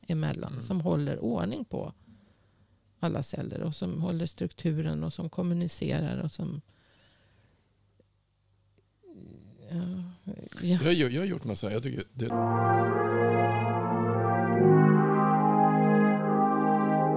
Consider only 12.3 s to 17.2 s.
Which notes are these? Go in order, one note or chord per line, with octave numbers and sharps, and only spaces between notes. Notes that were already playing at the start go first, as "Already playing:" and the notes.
Already playing: A2 F3 A#3
G4
G#4
A4
G4
D#3 G#3 C4 F#4
G4
G#4
G4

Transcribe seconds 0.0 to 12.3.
emellan. Mm. Som håller ordning på alla celler. Och som håller strukturen och som kommunicerar. Och som Ja, ja. Jag, ju- jag har gjort något så här, jag tycker, det,